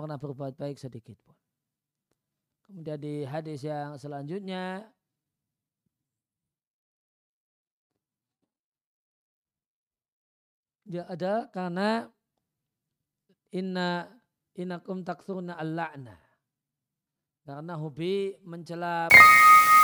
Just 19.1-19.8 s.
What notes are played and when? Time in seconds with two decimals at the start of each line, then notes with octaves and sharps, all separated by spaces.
19.11 C#7
19.14 C7
19.17 A#6
19.20 D#6